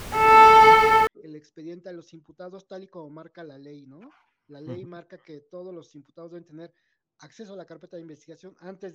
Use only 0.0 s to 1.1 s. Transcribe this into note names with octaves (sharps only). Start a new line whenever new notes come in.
A4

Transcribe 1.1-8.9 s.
el expediente a los imputados tal y como marca la ley, ¿no? La ley marca que todos los imputados deben tener acceso a la carpeta de investigación antes